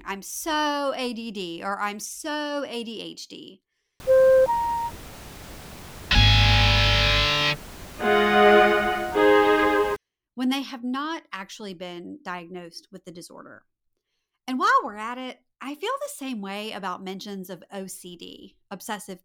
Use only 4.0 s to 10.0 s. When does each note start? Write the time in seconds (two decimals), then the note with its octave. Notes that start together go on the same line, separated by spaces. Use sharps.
4.08 C5
4.48 A#5
6.12 G#1 D3 A#3 G#5
8.02 G#3 F4 D#5 F#5
9.12 D#4 G#4 C5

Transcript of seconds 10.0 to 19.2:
when they have not actually been diagnosed with the disorder. And while we're at it, I feel the same way about mentions of OCD, obsessive